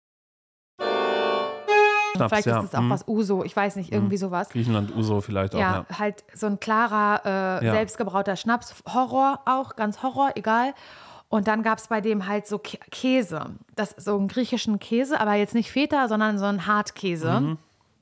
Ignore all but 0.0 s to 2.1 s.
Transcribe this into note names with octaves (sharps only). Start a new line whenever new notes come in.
G#2 C3 A3 A#3 F#4 D5
G#4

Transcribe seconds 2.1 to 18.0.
Schnaps, Vielleicht ja. ist es auch Mhm. was Uso, ich weiß nicht, irgendwie sowas. Griechenland, Uso vielleicht auch, Ja, ja. halt so ein klarer, äh, Ja. selbstgebrauter Schnaps. Horror auch, ganz Horror, egal. Und dann gab es bei dem halt so Kä- Käse. Das so einen griechischen Käse, aber jetzt nicht Feta, sondern so einen Hartkäse Mhm.